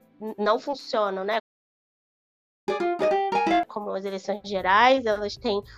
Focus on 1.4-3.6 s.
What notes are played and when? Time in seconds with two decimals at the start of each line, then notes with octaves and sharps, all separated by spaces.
2.68 G#4 D5
2.80 F4
2.99 D#4 G#4 D5 D#5
3.11 G4
3.32 A#4 G#5
3.46 E4 F5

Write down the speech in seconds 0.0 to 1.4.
não funcionam, né?